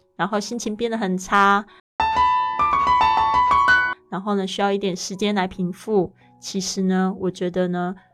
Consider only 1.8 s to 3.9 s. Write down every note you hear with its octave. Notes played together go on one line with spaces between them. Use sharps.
A5
B5
D6
C#6
B5
A5
A5
B5
C#6
F#6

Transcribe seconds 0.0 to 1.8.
然后心情变得很差，